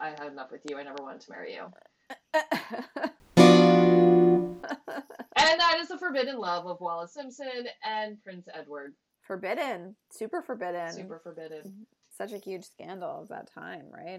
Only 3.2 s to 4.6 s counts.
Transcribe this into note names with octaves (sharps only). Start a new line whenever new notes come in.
F3 B3 D4 F4 F#4 D5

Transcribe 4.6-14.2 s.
that is the forbidden love of Wallis Simpson and Prince Edward. Forbidden, super forbidden, super forbidden. Such a huge scandal of that time, right?